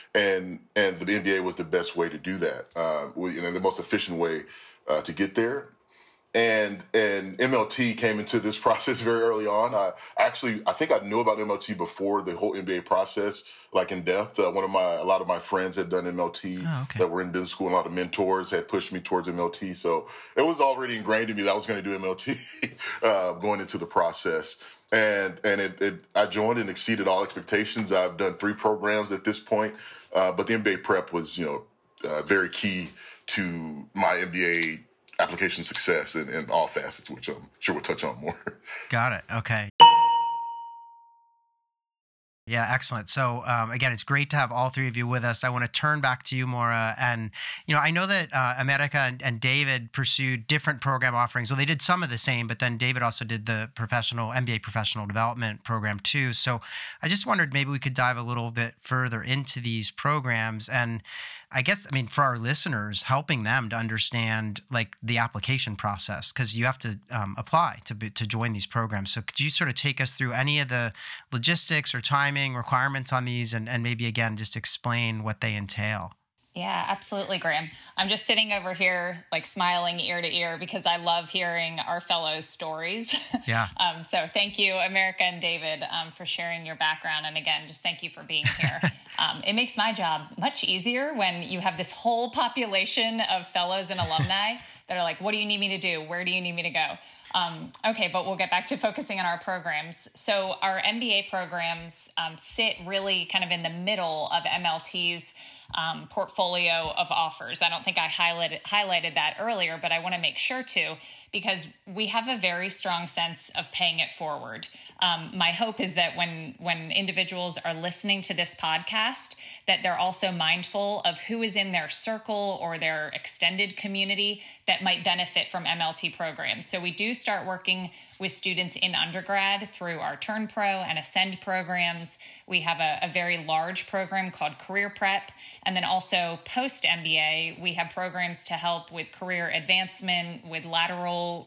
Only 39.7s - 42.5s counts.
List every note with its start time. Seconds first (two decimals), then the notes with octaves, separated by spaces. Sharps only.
39.80 A#5 F#7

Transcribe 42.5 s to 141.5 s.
Yeah, excellent. So um, again, it's great to have all three of you with us. I want to turn back to you, Maura. And, you know, I know that uh, America and, and, David pursued different program offerings. Well, they did some of the same, but then David also did the professional, MBA professional development program too. So I just wondered maybe we could dive a little bit further into these programs and I guess I mean for our listeners, helping them to understand like the application process because you have to um, apply to to join these programs. So could you sort of take us through any of the logistics or timing requirements on these, and, and maybe again just explain what they entail? Yeah, absolutely, Graham. I'm just sitting over here, like smiling ear to ear because I love hearing our fellows' stories. Yeah. um, so thank you, America and David, um, for sharing your background. And again, just thank you for being here. um, it makes my job much easier when you have this whole population of fellows and alumni that are like, what do you need me to do? Where do you need me to go? Um, okay, but we'll get back to focusing on our programs. So, our MBA programs um, sit really kind of in the middle of MLT's um, portfolio of offers. I don't think I highlighted highlighted that earlier, but I want to make sure to because we have a very strong sense of paying it forward. Um, my hope is that when when individuals are listening to this podcast, that they're also mindful of who is in their circle or their extended community that might benefit from MLT programs. So we do start working with students in undergrad through our Turn Pro and Ascend programs. We have a, a very large program called Career Prep. And then also post MBA, we have programs to help with career advancement, with lateral